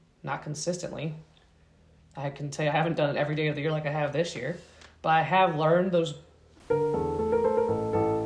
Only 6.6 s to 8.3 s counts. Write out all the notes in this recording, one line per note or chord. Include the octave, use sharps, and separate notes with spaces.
D3 A#4
E2 A4
A3 A4
A#4
A3 A4 C5
A#4
A1 A4
A1 A4